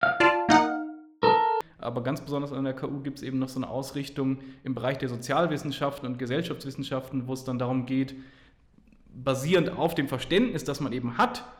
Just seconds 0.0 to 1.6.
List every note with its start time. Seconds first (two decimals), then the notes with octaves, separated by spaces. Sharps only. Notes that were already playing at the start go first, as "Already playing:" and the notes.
0.03 F5
0.20 F4 D5 A5
0.49 A#3 D#4 F#5
1.23 A4 A#4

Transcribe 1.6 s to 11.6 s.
aber ganz besonders an der KU gibt es eben noch so eine Ausrichtung im Bereich der Sozialwissenschaften und Gesellschaftswissenschaften, wo es dann darum geht, basierend auf dem Verständnis, das man eben hat